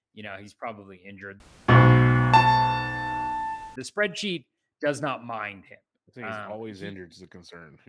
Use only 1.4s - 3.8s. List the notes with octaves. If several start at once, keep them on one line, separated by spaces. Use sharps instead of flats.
B1 G#2 B2
A5